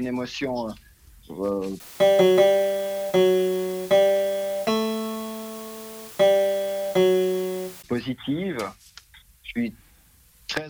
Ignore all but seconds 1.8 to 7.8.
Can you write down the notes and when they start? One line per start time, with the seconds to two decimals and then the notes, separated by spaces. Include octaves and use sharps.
2.00 G3
2.19 F#3
2.38 G3
3.14 F#3
3.91 G3
4.67 A3
6.20 G3
6.96 F#3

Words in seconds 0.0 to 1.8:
une émotion euh,